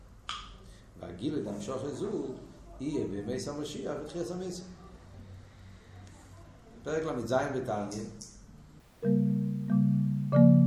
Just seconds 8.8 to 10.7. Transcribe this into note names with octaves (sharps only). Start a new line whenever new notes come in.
C#3 G3 A#3 A#4
C#3 G3 A#3
C#3 F3 A#3 D5